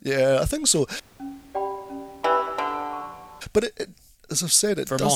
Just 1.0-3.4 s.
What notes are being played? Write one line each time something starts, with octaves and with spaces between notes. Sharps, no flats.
C#4
G4 D5 G5 B5
C#4
E3 G4 D5 G5 B5
D3 B4
D5 A5 C#6